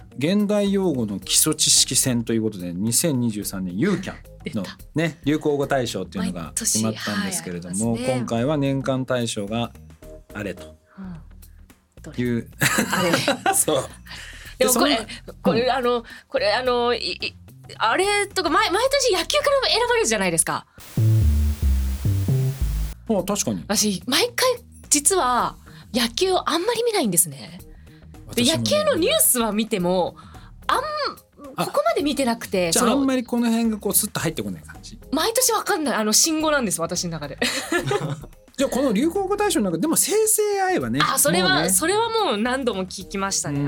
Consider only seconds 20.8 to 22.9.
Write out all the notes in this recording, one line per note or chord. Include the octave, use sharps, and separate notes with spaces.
A2
D2
C2
G2
C3
G#1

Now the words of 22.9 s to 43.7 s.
あ確かに。私毎回実は野球をあんまり見ないんですね。で野球のニュースは見てもあんここまで見てなくてじゃああんまりこの辺がこうスッと入ってこない感じ？毎年わかんないあの信号なんです私の中で。じゃあこの流行語大賞の中でも生成 AI はねあそれは、ね、それはもう何度も聞きましたね。